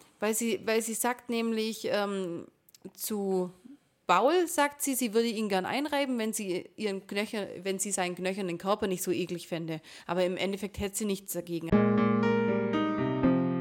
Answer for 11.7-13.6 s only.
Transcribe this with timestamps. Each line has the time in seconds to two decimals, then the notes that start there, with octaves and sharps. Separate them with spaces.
11.72 A#2 G#3
11.98 A#2
12.23 A#4
12.48 G3
12.73 D#4
12.98 C3
13.23 F3 C4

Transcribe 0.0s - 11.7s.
weil sie, weil sie sagt nämlich ähm, zu Baul, sagt sie, sie würde ihn gern einreiben, wenn sie, ihren Knöchel, wenn sie seinen knöchernen Körper nicht so eklig fände. Aber im Endeffekt hätte sie nichts dagegen.